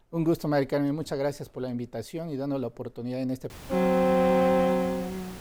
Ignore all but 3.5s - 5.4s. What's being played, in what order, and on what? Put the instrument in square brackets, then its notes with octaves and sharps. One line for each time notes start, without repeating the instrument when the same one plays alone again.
[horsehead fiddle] F#3 [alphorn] C4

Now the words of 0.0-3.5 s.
Un gusto, Mari Carmen, muchas gracias por la invitación y dando la oportunidad en este